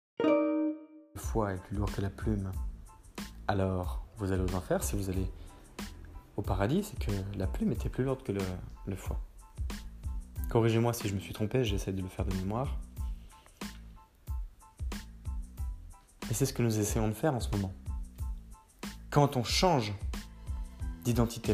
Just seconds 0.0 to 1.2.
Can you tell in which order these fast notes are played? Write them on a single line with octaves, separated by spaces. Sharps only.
A#4 D#4 D5